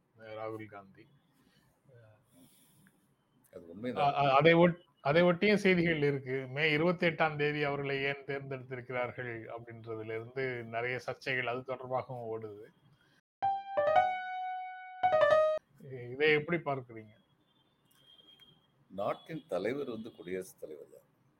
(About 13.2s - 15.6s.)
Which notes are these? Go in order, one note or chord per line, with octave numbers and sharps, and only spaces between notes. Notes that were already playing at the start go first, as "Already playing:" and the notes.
G5
D5
D#5
F#5
F#5
D#5
D5
D#5